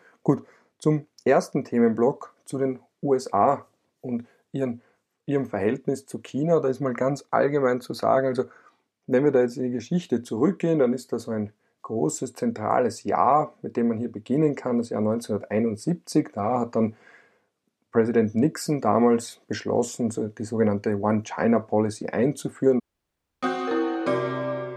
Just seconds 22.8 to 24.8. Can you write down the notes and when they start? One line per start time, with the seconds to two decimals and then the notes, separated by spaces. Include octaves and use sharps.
23.42 C4 F#4 D#6 G6
23.67 E4 A#4
24.06 C3 F#4 D5 D6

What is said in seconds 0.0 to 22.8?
Gut, zum ersten Themenblock zu den USA und ihren ihrem Verhältnis zu China, da ist mal ganz allgemein zu sagen, also wenn wir da jetzt in die Geschichte zurückgehen, dann ist da so ein großes zentrales Jahr, mit dem man hier beginnen kann, das Jahr 1971. Da hat dann Präsident Nixon damals beschlossen, die sogenannte One-China-Policy einzuführen.